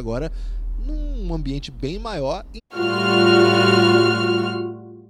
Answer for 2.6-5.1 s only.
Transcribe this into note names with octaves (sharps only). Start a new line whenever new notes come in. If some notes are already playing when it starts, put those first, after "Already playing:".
A2 G3 F4 F#4 F6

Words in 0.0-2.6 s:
agora, num ambiente bem maior.